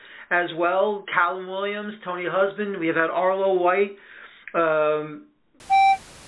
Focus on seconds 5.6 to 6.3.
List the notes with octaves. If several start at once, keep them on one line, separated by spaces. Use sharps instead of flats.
G5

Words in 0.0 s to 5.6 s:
as well, Callum Williams, Tony Husband. We have had Arlo White, um,